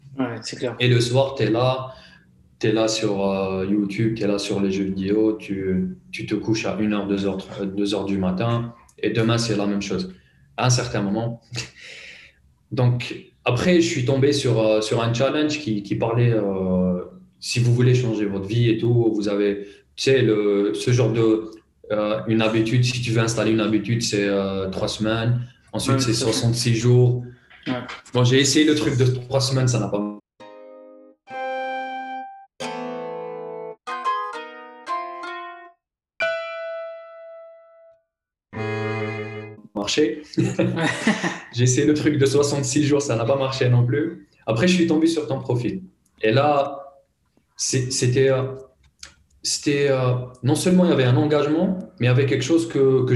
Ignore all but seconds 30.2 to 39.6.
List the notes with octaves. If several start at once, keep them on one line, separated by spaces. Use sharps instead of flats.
C4 D#4 G#4
C4 C5 G5
E3 A3 B3 C5
B3 F4 A#5 G6
G#4 B4 C6 D#6
B3 D#4 A#4
C4 E4 F4 C6
F4 F#4
E5 F#6 D7
A2 G#4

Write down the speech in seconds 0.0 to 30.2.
Ouais, clair. Et le soir, tu es là tu es là sur euh, YouTube, tu es là sur les jeux vidéo, tu, tu te couches à 1h, 2h, 2h du matin, et demain, c'est la même chose. À un certain moment. Donc, après, je suis tombé sur, euh, sur un challenge qui, qui parlait, euh, si vous voulez changer votre vie et tout, vous avez, tu sais, le, ce genre de, une habitude, si tu veux installer une habitude, c'est trois semaines, ensuite c'est 66 jours. Bon, j'ai essayé le truc de trois semaines, ça n'a pas